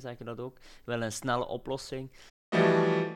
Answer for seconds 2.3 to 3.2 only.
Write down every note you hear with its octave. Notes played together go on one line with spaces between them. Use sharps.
E3 F3 G3 A3 F#4 D#5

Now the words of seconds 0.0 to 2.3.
zeg je dat ook, wel een snelle oplossing.